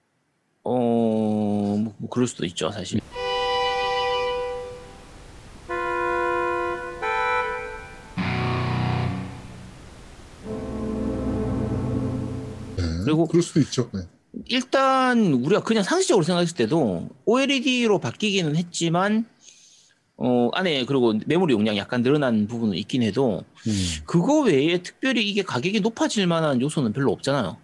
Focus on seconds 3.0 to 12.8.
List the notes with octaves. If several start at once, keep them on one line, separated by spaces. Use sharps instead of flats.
G4 B4
F4 B4
A4 B4 G5
F#2 B2
F#1 C2 G#2 B2 A3 C4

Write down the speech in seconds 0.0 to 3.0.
어, 뭐, 뭐 그럴 수도 있죠, 사실.